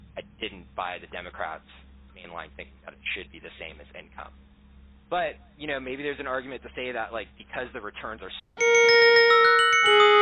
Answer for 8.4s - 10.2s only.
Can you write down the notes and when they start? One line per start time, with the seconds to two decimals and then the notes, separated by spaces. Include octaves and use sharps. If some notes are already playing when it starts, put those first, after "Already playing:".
8.61 A#4 C#7
8.75 C#7
8.89 A#6
9.02 A#6
9.16 A#6
9.30 E6
9.45 F#6
9.59 F#7
9.73 C#7
9.86 G#4 F#7
10.00 D#6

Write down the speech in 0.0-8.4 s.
I didn't buy the Democrats' mainline thinking that it should be the same as income. But you know, maybe there's an argument to say that like because the returns are